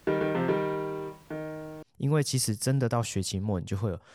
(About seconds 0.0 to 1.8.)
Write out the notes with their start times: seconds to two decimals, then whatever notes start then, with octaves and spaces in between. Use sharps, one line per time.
0.07 D#3 G3
0.20 D#3 G3
0.34 C3 F3
0.48 D#3 G3
1.30 D#3